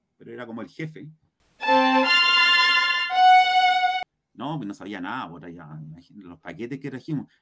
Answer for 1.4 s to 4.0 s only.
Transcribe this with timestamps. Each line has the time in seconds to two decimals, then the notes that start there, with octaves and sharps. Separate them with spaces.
1.63 C4 A5
2.07 C6 F6 A6
3.14 F#5